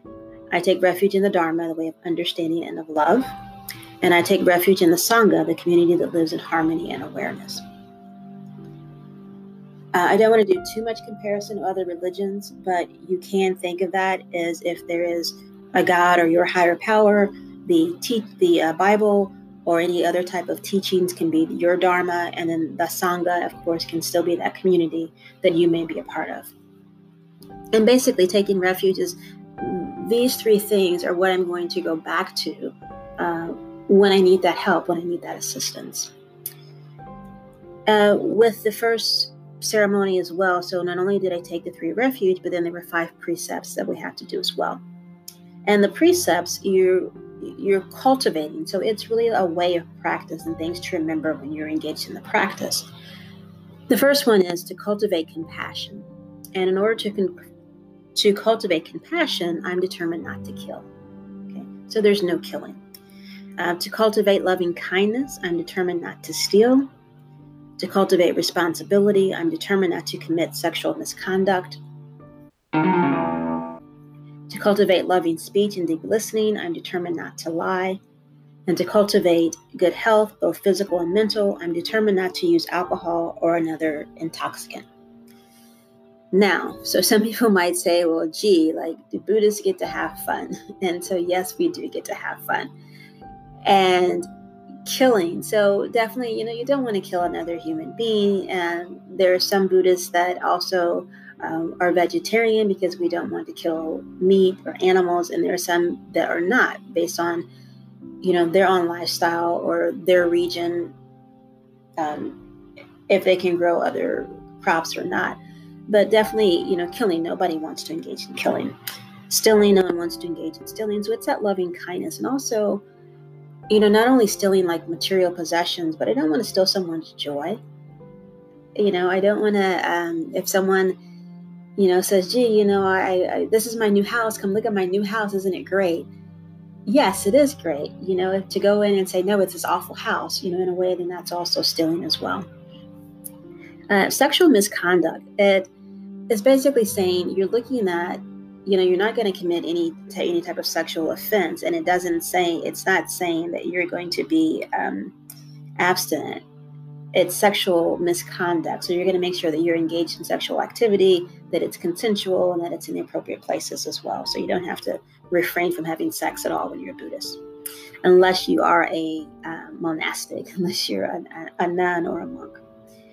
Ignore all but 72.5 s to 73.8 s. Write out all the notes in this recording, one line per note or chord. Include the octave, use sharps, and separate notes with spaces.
D#3
F#3
F3
C#3
E2